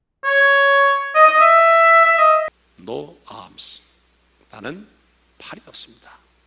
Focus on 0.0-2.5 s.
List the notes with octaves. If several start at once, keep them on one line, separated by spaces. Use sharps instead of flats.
C#5
D#5
D#5
E5
E5
D#5